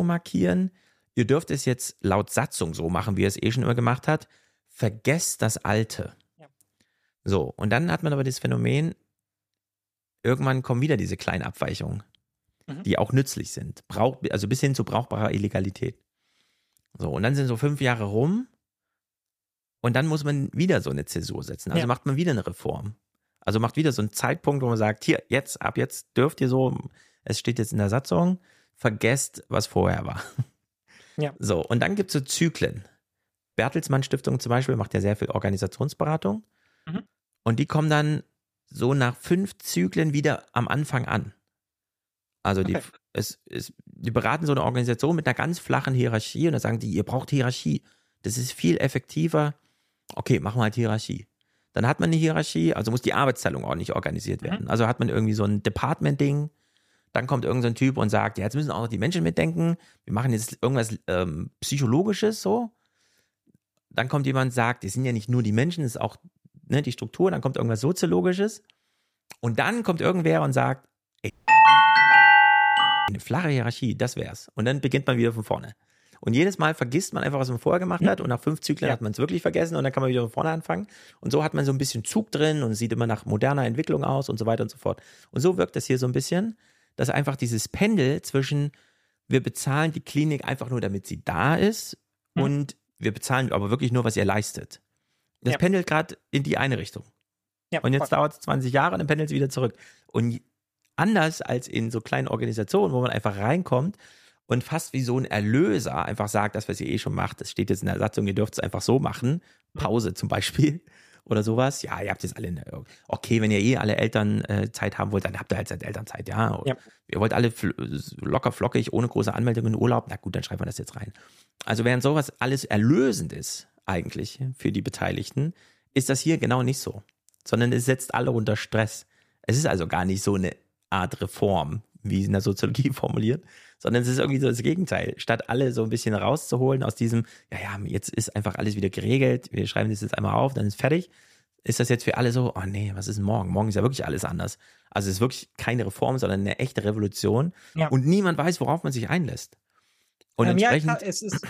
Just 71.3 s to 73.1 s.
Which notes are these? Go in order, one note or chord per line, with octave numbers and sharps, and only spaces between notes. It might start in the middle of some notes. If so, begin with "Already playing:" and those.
A5 A#6 E7
C#6 F#6 C7 G7
G6 B6
G#5 F7
D6 F#7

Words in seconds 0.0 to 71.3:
markieren, ihr dürft es jetzt laut Satzung so machen, wie er es eh schon immer gemacht hat, vergesst das Alte. So, und dann hat man aber das Phänomen, irgendwann kommen wieder diese kleinen Abweichungen, Mhm. die auch nützlich sind. Brauch, also bis hin zu brauchbarer Illegalität. So, und dann sind so fünf Jahre rum und dann muss man wieder so eine Zäsur setzen. Also Ja. macht man wieder eine Reform. Also macht wieder so einen Zeitpunkt, wo man sagt, hier, jetzt, ab jetzt dürft ihr so, es steht jetzt in der Satzung, vergesst, was vorher war. Ja. So, und dann gibt's so Zyklen. Bertelsmann Stiftung zum Beispiel macht ja sehr viel Organisationsberatung. Mhm. Und die kommen dann so nach fünf Zyklen wieder am Anfang an. Also die, Okay. es, es, die beraten so eine Organisation mit einer ganz flachen Hierarchie und dann sagen die, ihr braucht Hierarchie. Das ist viel effektiver. Okay, machen wir halt Hierarchie. Dann hat man eine Hierarchie, also muss die Arbeitsteilung ordentlich organisiert werden. Also hat man irgendwie so ein Department-Ding. Dann kommt irgendein so ein Typ und sagt, ja, jetzt müssen auch noch die Menschen mitdenken. Wir machen jetzt irgendwas ähm, Psychologisches so. Dann kommt jemand und sagt, es sind ja nicht nur die Menschen, es ist auch ne, die Struktur. Dann kommt irgendwas Soziologisches. Und dann kommt irgendwer und sagt, ey,